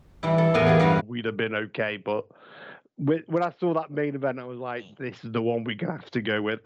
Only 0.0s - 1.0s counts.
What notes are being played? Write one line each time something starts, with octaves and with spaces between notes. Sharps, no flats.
E3 G3 E4
A4
E2 A2 B3 A#4 F5 G#5
F4 G4 G#4
G2 G3 F#4 F5